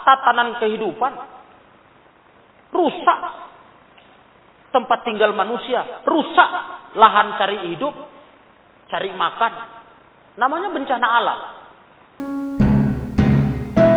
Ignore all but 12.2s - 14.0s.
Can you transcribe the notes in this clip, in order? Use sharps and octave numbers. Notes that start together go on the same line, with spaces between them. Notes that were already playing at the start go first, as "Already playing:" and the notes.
Already playing: C#4
C#2 B2 G#3
C#2 B2 G#3
B2 G#3 E4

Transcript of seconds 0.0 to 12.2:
tatanan kehidupan rusak tempat tinggal manusia, rusak lahan cari hidup, cari makan. Namanya bencana alam.